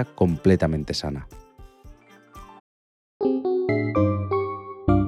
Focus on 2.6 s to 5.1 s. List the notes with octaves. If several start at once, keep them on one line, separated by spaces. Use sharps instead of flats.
C4 G4 G#4
F#4
A2 D4 G#4 E5 B6 C7
G2 D#4 C5 D6
G4 C#6
C2 G2 D4 F4 F5 D6